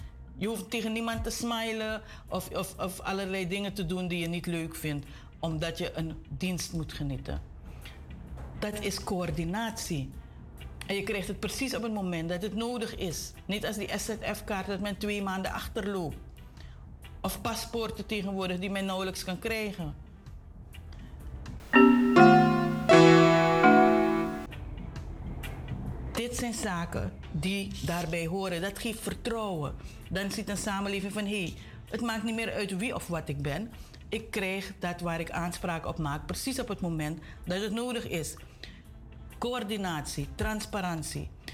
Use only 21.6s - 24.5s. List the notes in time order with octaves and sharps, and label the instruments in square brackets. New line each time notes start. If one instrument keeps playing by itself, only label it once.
[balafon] B3 C#4 G4
[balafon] D#3 A3 F#5 [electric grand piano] F4
[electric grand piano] E3 F#4 E5
[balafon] A3 D4 F#5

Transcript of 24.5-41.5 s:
Dit zijn zaken die daarbij horen. Dat geeft vertrouwen. Dan ziet een samenleving van hé, hey, het maakt niet meer uit wie of wat ik ben. Ik krijg dat waar ik aanspraak op maak, precies op het moment dat het nodig is. Coördinatie, transparantie.